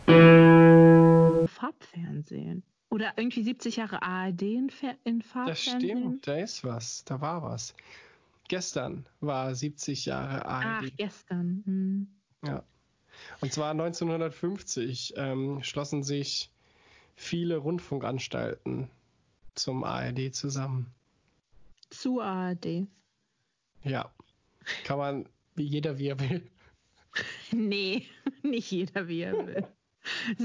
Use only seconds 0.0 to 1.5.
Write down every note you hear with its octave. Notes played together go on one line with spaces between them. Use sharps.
E3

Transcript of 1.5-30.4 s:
Farbfernsehen. Oder irgendwie 70 Jahre ARD in, in Farbfernsehen. Das stimmt, da ist was, da war was. Gestern war 70 Jahre ARD. Ach, gestern. Hm. Ja. Und zwar 1950 ähm, schlossen sich viele Rundfunkanstalten zum ARD zusammen. Zu ARD. Ja. Kann man, wie jeder wie er will. Nee, nicht jeder wie er will. Es